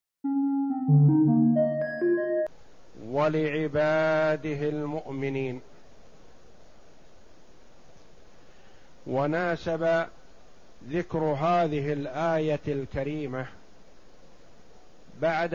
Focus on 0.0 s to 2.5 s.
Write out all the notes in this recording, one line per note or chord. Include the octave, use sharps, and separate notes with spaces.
C#4
C4
D3
D#4
A#3
D#5
G#6
F4
D#5